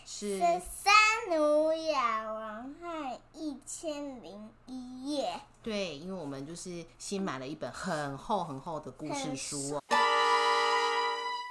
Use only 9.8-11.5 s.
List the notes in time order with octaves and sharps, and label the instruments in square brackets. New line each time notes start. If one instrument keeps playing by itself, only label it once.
[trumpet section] D4 G#4 A#4 [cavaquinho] D5 A5 [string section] B5